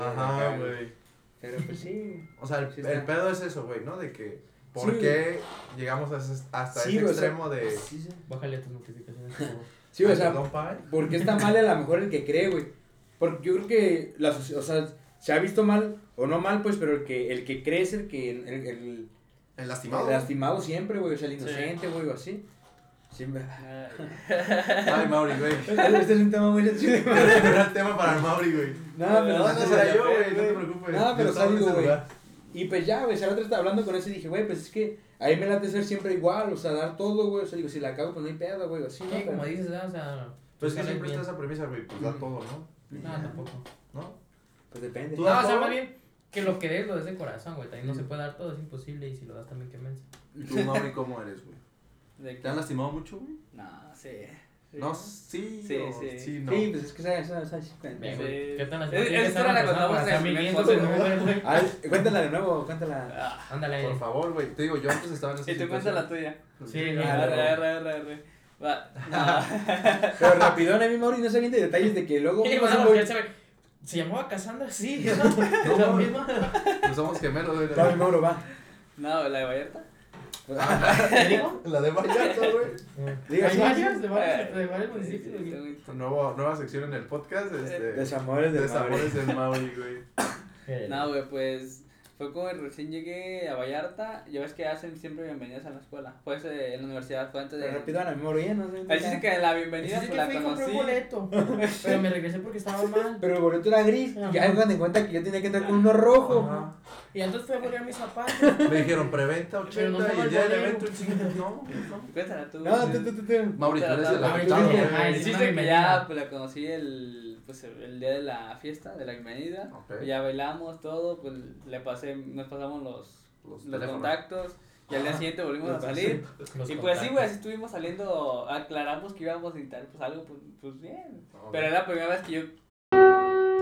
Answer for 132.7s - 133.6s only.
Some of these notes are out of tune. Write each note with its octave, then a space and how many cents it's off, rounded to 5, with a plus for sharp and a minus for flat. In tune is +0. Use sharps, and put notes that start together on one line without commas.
F#4 +40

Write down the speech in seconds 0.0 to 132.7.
Ajá, güey. Pero pues sí. O sea, el, Sí el pedo es eso, güey, ¿no? De que. ¿Por Sí. qué llegamos a ese- hasta Sí, ese güey, o sea, extremo de. Sí, sí. Bájale a tus notificaciones, por favor. Sí, o sea, porque está mal a lo mejor el que cree, güey. Porque yo creo que la o sea, se ha visto mal o no mal, pues, pero el que el que cree es el que el, el- El el lastimado. lastimado siempre, güey, o sea, el Sí. inocente, güey, o así. Sí, me- Ay, Mauri, güey. Este es un tema muy sencillo. Era el tema para el Mauri, güey. No, pero No, no, ya yo, güey, no te preocupes. No, pero salgo, güey. Y pues ya, güey, si la otra estaba hablando con eso y dije, güey, pues es que a mí me late ser siempre igual, o sea, dar todo, güey, o sea, digo, si la cago, pues no hay pedo, güey, así, ¿no? Sí, como Pero- dices, ¿no? o sea. Pues es que siempre bien. está esa premisa, güey. Pues da todo, ¿no? No, tampoco. ¿No? Pues depende. ¿Tú No, o sea, más bien, que lo que des lo des de corazón, güey. También no se puede dar todo, es imposible. Y si lo das también, qué mensa. ¿Tú, Mauri, cómo eres, güey? ¿De ¿Te han lastimado mucho, güey? No, sí. Sí. No, sí. Sí, o- sí. sí, no. Sí, pues es que esa, esa, esa, esa- Bien, Sí. güey. ¿Qué tan Es- estar la persona contamos para en cuéntala de nuevo, cuéntala. Ah, Ándale. Por favor, güey. Te digo, yo antes estaba en esa y tú cuenta la tuya. Sí, Ah. Arre, arre, arre, arre. Va. No. Pero rapidón, a mí Mauri no se avienta detalles de que luego. Se llamaba Cassandra, sí. No, la no. misma. Pues somos gemelos, güey. Va, mi Mauro, va. No, la de Vallarta. La de Vallarta, güey. Diga, Hay sí. de varios, de varios municipios. Güey. sí. Nuevo, nueva sección en el podcast. Este, Desamores de Desamores del Mauri, güey. Eh, No, güey, pues fue como recién llegué a Vallarta. Ya ves que hacen siempre bienvenidas a la escuela. Pues eh, en la universidad fue antes de. Pero rapidón, a ya no sé. Ahí dice que en la bienvenida Sí, pues que la fui conocí. un boleto. Pero me regresé porque estaba mal. Pero el boleto era gris. Ajá. Ya hagan en cuenta que yo tenía que entrar con uno rojo. Ajá. Y entonces fui a bolear mis zapatos. Me dijeron preventa 80 Pero no y estaba el evento el siguiente. No, no. Cuéntala tú. No, tú, tú, tú. Mauri, tú eres de la que ya pues la conocí el pues el día de la fiesta, de la bienvenida. Ya bailamos todo, pues le pasé, nos pasamos los, Los contactos y al día siguiente volvimos a salir. Los Y pues sí, güey, así contactos. estuvimos saliendo, aclaramos que íbamos a intentar pues algo, pues, pues bien. Ok. Pero era la primera vez que yo